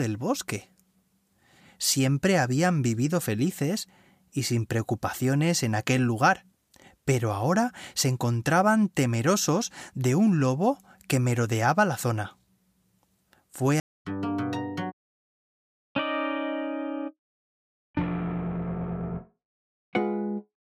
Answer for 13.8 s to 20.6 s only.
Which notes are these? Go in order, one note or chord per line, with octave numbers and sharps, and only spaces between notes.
G2
A#3
B2
A#5
F#3
C#4 D#4 D5 D#5
E1 D2 F3 D4
G#3 F4 B4 F#5